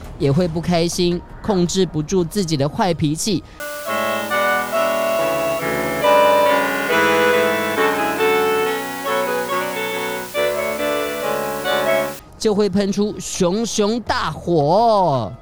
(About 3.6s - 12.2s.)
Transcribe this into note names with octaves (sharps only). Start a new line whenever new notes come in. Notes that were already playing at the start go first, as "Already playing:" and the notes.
Already playing: D4
A2 G#3 D4 C#5 E5
B2 G#3 D4 D5 F#5
B2 G#3 D4 C#5 E5
D2 C#3 E3
D2 C#3 E3
F#2 D3 G#3 C#4 B4 D5
F#2 D3 G#3 C#4
G#2 E3 A3 G#4 B4
G#2 E3 A3
F#2 D3 G#3 F#4 A4
A4
E4 G#4
F#2 D3 G#3 F#4 A4
B2 F#3 C#4
B2 F#3 C#4 A4 C#5
G#4 B4
B2 F#3 C#4 C#5
D5
A4 C#5
B2 F#3 C#4
D2 D3 A3 D4 B4 D5
C#5 E5
D2 D3 A3 D4 B4 D5
D2 D3 G#3 C#4
D2 D3 G#3 C#4 D5 F#5
C#5 E5